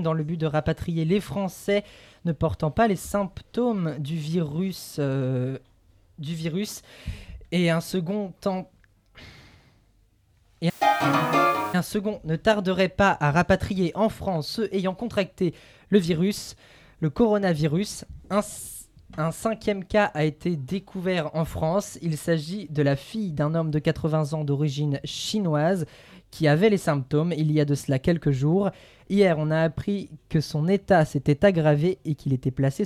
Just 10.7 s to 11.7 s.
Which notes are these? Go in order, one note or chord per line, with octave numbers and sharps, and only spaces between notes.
D#5 F5 G5 G#5
G#2 C#3 E3 C#4
D#3 E3 B3
F4 A4 C#5 D5 F5
G#2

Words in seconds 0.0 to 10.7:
dans le but de rapatrier les Français ne portant pas les symptômes du virus, euh, du virus et un second temps et